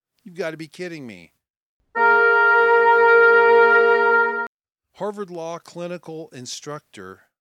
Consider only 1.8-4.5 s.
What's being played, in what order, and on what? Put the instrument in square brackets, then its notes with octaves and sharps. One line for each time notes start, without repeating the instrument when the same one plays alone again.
[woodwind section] A#3 G#4 A#4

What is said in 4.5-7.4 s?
Harvard law clinical instructor